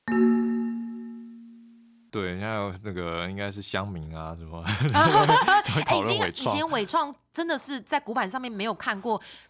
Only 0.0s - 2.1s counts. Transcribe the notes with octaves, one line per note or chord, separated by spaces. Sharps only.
A#3 F#4